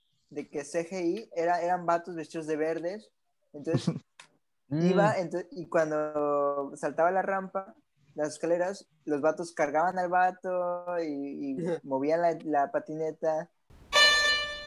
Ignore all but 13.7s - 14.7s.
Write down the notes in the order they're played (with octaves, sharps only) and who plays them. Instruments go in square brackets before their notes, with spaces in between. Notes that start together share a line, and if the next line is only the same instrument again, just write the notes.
[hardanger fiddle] D5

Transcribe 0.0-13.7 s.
de que CGI era, eran vatos vestidos de verdes. Entonces Mm. iba, ento- y cuando saltaba la rampa, las escaleras, los vatos cargaban al vato y, y movían la, la patineta.